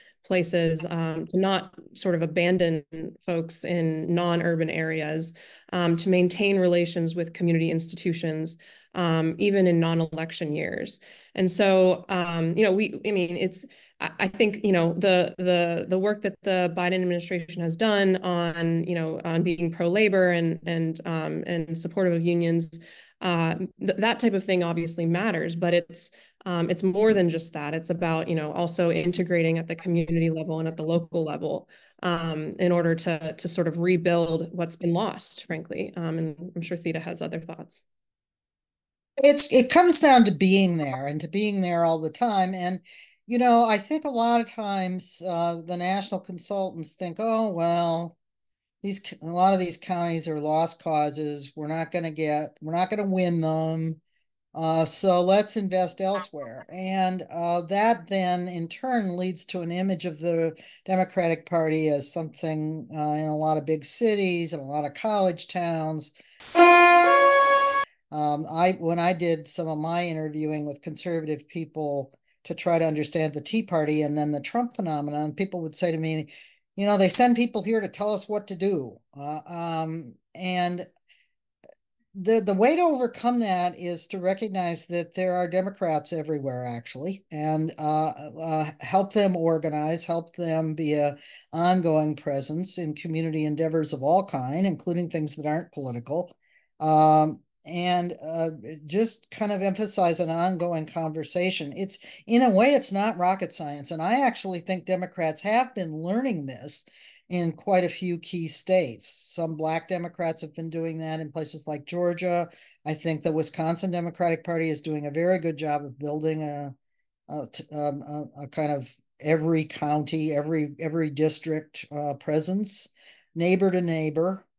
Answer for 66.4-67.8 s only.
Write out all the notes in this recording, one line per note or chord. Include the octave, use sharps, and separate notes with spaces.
F4
C#5